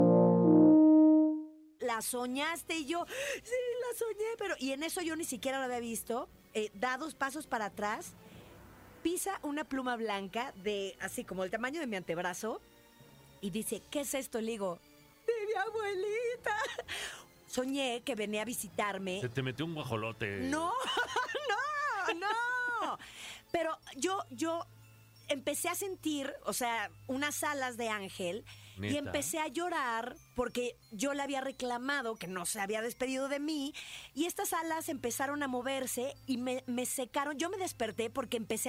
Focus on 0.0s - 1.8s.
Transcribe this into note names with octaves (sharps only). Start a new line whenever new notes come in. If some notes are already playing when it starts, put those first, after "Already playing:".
Already playing: A#2 F3 D4
D#4